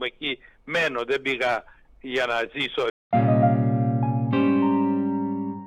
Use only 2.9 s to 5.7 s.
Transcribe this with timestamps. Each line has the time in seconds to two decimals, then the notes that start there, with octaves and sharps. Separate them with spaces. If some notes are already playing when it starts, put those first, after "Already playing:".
3.13 C2 A#2 G3 C#4 F5
3.28 D#5
3.43 F5
4.03 G#5
4.32 G#2 G3 C#4 G4 C5
4.62 A#5